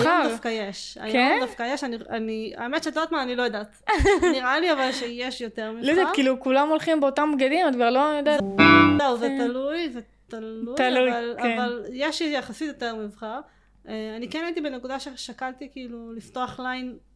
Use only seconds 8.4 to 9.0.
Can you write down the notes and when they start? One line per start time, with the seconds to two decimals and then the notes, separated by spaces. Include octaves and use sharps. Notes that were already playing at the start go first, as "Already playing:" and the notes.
Already playing: G3
8.59 G2 E3